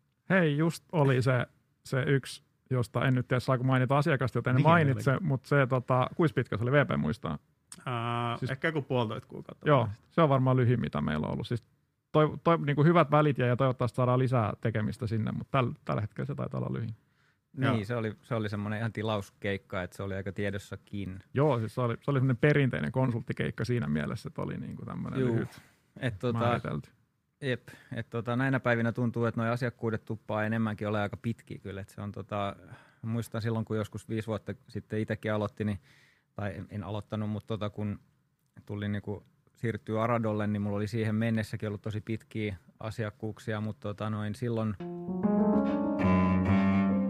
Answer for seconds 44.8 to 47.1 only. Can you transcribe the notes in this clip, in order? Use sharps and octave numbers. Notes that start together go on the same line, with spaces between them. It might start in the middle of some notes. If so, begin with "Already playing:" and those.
Already playing: F3
F#3
G#3
A3
C#4
D4
D#4
F#2 C#4
G2
C4